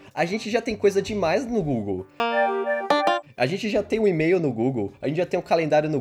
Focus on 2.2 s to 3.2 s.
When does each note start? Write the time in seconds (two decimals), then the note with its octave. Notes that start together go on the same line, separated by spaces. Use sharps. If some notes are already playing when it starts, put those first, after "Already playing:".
Already playing: A#3
2.31 D5 G5
2.47 G4
2.65 D5 G5
2.81 G4
2.90 D4
2.98 D5 G5
3.07 F4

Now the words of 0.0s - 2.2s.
A gente já tem coisa demais no Google.